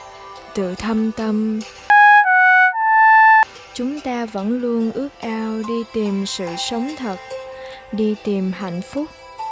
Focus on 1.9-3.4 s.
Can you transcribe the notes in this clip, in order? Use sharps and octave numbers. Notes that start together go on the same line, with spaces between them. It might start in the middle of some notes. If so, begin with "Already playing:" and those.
Already playing: G#5
F#5
A5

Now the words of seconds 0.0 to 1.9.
tự thâm tâm,